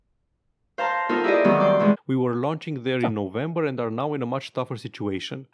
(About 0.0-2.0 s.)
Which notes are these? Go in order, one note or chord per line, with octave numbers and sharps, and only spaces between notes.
C5 F5 A5 A#5 C6
B3 D#4 F4 A4 A#4 C5
E4 G4 G#4 D5 D#5
D#3 F#3 G3 B3 C4
D5 G5 C6
B2 E3 G#3 G#4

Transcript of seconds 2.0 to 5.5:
We were launching there in November and are now in a much tougher situation.